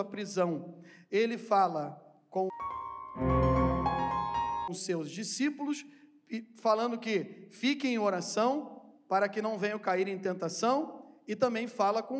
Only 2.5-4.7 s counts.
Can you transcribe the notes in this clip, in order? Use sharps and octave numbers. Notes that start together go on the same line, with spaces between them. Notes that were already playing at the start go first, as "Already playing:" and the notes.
Already playing: A#5
C#6
C6
C#2 C3 F3
C#6
C6
C#6
G#5
A#5
C6
A#5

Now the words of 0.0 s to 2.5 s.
prisão, ele fala com